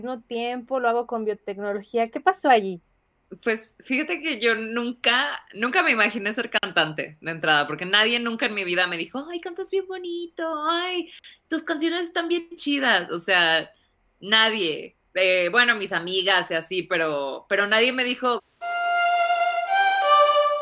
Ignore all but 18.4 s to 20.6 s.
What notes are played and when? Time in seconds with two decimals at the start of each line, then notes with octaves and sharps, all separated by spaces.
18.64 F5
19.68 G5
20.04 D5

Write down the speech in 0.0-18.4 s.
mismo tiempo lo hago con biotecnología. ¿Qué pasó allí? Pues fíjate que yo nunca, nunca me imaginé ser cantante de entrada, porque nadie nunca en mi vida me dijo, ay, cantas bien bonito, ay, tus canciones están bien chidas. O sea, nadie. Eh, bueno, mis amigas y así, pero, pero nadie me dijo,